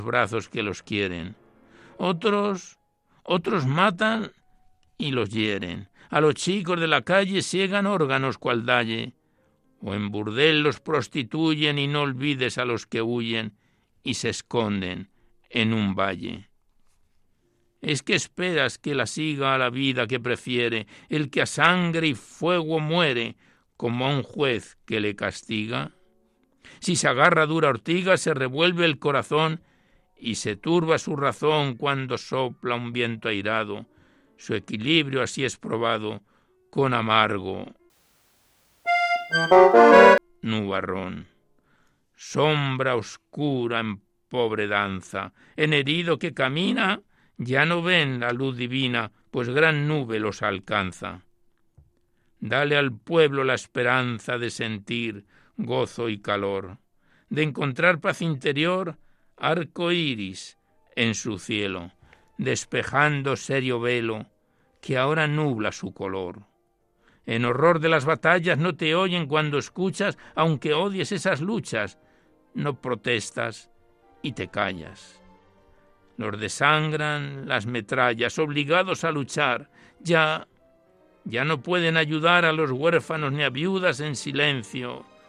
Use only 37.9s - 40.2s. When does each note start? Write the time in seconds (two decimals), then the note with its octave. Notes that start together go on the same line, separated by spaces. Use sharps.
38.86 F5
39.32 E3 G6
39.51 F#3 G4
39.74 A#3 D4 F4
39.91 G3 B4 C#5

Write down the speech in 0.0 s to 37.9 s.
brazos que los quieren. Otros, otros matan y los hieren. A los chicos de la calle ciegan órganos cual dalle. O en burdel los prostituyen y no olvides a los que huyen y se esconden en un valle. ¿Es que esperas que la siga a la vida que prefiere, el que a sangre y fuego muere, como a un juez que le castiga? Si se agarra dura ortiga, se revuelve el corazón y se turba su razón cuando sopla un viento airado. Su equilibrio así es probado con amargo